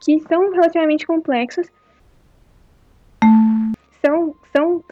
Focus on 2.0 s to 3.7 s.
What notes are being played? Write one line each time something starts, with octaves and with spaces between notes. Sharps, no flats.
A3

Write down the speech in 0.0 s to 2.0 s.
que são relativamente complexos